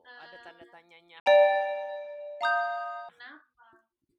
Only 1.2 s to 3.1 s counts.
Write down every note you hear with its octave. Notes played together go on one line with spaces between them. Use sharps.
D5 G5 A#5
F5 A#5 D#6 G6